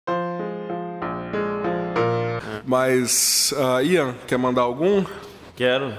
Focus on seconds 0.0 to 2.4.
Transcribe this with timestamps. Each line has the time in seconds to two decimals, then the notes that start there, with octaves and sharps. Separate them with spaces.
0.07 F3 C5
0.39 G#3
0.70 F3
1.02 A#1
1.33 G#3
1.64 F3
1.96 A#2 A#4